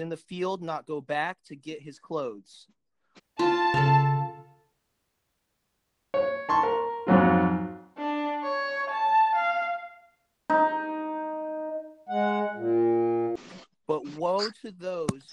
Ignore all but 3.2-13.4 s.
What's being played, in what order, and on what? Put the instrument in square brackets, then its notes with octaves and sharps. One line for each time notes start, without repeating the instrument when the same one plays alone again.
[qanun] F4 [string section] A5
[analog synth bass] C#3 [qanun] A4 F5
[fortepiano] C#5
A5 C6 C#6
A#4
F2 G#2 F#3 F4
[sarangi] D4
C#5
A5
F5
[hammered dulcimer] D#4
[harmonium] G#3 F#5
A#2